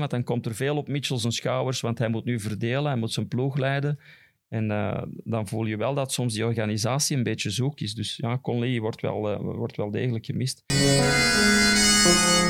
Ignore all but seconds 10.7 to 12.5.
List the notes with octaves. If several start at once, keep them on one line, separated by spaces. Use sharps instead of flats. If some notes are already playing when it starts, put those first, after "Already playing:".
Already playing: C#3 F3 F#3 D#4 F#4 B4
C#3
B3 D#4 G#4 B4 F5
A#3
G#3
D#4 G#4 D#5 F#5
F3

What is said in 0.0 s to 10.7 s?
Want dan komt er veel op Mitchell schouders, want hij moet nu verdelen, hij moet zijn ploeg leiden. En uh, dan voel je wel dat soms die organisatie een beetje zoek is. Dus ja, Conley wordt wel, uh, wordt wel degelijk gemist.